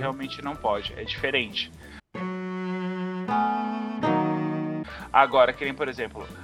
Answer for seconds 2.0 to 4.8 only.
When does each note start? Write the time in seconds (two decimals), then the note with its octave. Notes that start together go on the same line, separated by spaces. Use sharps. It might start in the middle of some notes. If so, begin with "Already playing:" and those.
2.15 F#3 C#5
3.28 A3 B3 C#4
4.03 D#3 F#3 A#3 D#4